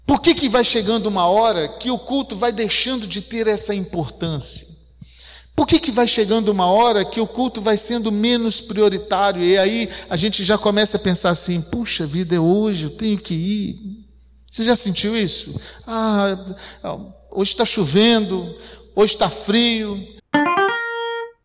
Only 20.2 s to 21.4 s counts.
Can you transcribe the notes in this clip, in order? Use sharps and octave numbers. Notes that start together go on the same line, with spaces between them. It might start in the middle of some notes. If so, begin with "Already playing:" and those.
D4
F4
G4
A#4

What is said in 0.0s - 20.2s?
Por que, que vai chegando uma hora que o culto vai deixando de ter essa importância? Por que, que vai chegando uma hora que o culto vai sendo menos prioritário e aí a gente já começa a pensar assim: puxa vida, é hoje, eu tenho que ir. Você já sentiu isso? Ah, hoje está chovendo, hoje está frio,